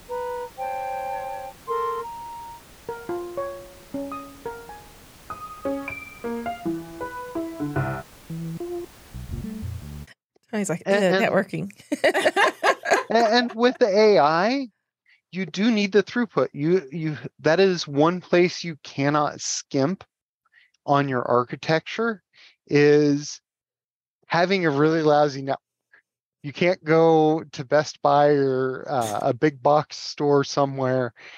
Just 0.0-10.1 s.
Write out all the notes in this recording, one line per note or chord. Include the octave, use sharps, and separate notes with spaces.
B4 A#5
C5 C#5 G5 A5
A4 A#4 C6
A#5
A#4
F4
C#5
C#4
D#6
A#4
G#5
D#6
C#4
D7
A#3
F5
E3
B4
E4
D3
C2
E3
F4
B1
F1 C#2 A#2
G3 A3
F2 A#2
D2